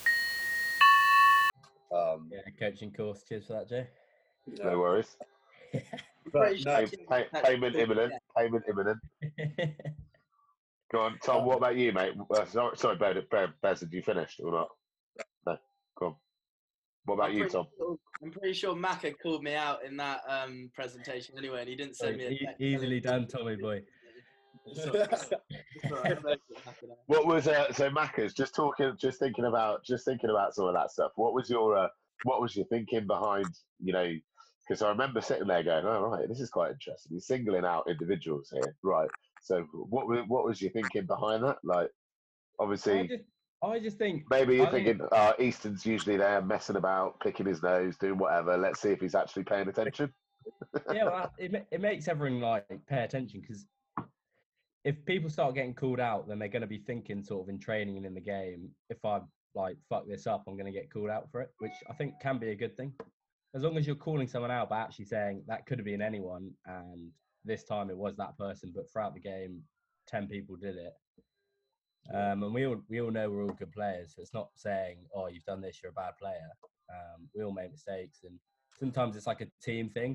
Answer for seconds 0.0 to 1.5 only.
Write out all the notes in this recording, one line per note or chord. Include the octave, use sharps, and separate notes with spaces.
A#6
C#6 A6 E7 F#7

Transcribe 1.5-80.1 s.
Um, Yeah, coaching course. Cheers for that, Jay. you know, no worries. but no, Pay, pay, payment imminent. Payment imminent. Go on, Tom. What about you, mate? Uh, sorry, sorry, Bez, Bez, Bez, did you finish or not? No. Go on. What about I'm you, Tom? sure- I'm pretty sure Macca called me out in that um, presentation anyway, and he didn't send me a E- text. easily done, Tommy boy. It's all right, it's all right, I'm okay with Macca now. What was uh, so Macca's just talking, just thinking about, just thinking about some of that stuff. What was your, uh, what was your thinking behind, you know? Because I remember sitting there going, "Oh right, this is quite interesting." He's singling out individuals here, right? So what was what was your thinking behind that? Like, I obviously, just, I just think maybe you're I think- thinking, uh, Easton's usually there messing about, picking his nose, doing whatever. Let's see if he's actually paying attention. yeah, well, it, it makes everyone like pay attention because if people start getting called out, then they're going to be thinking sort of in training and in the game. If I like fuck this up, I'm going to get called out for it, which I think can be a good thing. As long as you're calling someone out, by actually saying that could have been anyone, and this time it was that person, but throughout the game, ten people did it. Um, and we all we all know we're all good players. So it's not saying, "Oh, you've done this, you're a bad player." Um, we all make mistakes, and sometimes it's like a team thing.